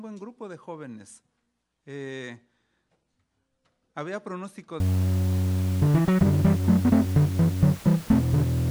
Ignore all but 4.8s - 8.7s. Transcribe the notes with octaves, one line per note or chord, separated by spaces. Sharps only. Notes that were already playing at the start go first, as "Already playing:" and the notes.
Already playing: F#2
D3
E3
F#3
F#2 D3 E3 G3
E3 G3
F#3 A3
B3
A3 C4
D3
E3
D3 F#3
E3 G3
E2 B2 A3 C4
D3